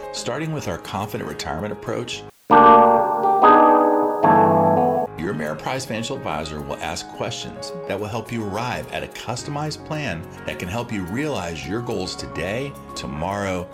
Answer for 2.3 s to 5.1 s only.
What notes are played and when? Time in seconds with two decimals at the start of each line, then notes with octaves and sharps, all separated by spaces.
2.50 D2 A#3 D4 G4
3.23 G4
3.42 B3 D4 D#4 G#4
4.23 G1 E3 A3 G#5
4.77 B3